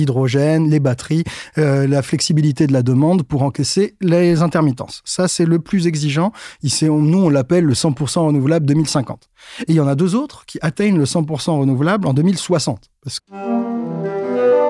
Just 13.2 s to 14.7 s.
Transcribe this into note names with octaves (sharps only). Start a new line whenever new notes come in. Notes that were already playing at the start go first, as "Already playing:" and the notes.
G3
A#3
A#3
E3
G3
G3
B2
B3
D4